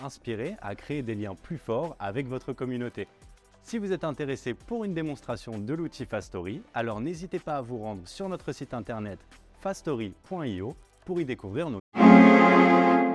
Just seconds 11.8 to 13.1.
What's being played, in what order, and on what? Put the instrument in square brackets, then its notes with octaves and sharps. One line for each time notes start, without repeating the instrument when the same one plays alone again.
[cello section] F#3 A3 C4 C#4 F4 G#4